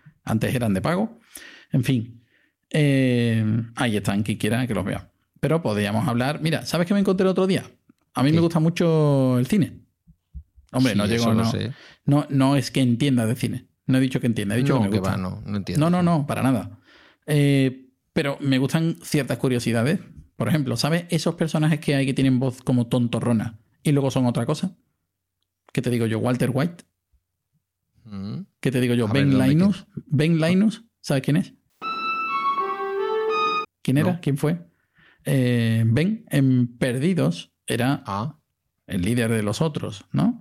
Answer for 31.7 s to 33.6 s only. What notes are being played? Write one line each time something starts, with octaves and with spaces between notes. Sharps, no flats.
E6
C#6
G4
A4
D#6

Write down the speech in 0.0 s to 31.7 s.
Antes eran de pago. En fin. Eh, ahí están, quien quiera que los vea. Pero podríamos hablar. Mira, ¿sabes qué me encontré el otro día? A mí ¿Qué? me gusta mucho el cine. Hombre, Sí, no llego no, sé. no, no es que entienda de cine. No he dicho que entienda, he dicho no, que me que gusta. va, no, no entiendo. No, no, no, para nada. Eh, pero me gustan ciertas curiosidades. Por ejemplo, ¿sabes esos personajes que hay que tienen voz como tontorrona y luego son otra cosa? ¿Qué te digo yo? Walter White. Mm. ¿Qué te digo yo? A Ben ¿dónde Linus. Ben Linus. ¿Sabes quién es?